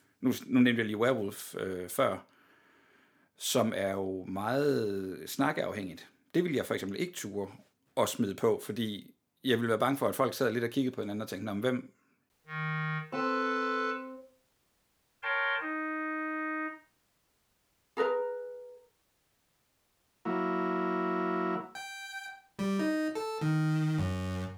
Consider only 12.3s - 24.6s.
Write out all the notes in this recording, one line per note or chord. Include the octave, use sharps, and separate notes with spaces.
D#3
C4 A4 B4 A5
A#4 C#5 G5 A5 C6
D#4
G#4 A#4 B4 A#5
F#3 A#3 E4
G5
G3
D#4
A4
D#3
F#2